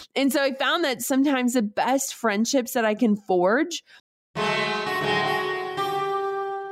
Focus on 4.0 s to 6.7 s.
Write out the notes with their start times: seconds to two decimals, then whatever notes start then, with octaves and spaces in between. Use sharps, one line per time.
4.35 F#3 G#3 A3
4.86 F#4
5.01 A2 F#3 G#3
5.25 F#4
5.77 G4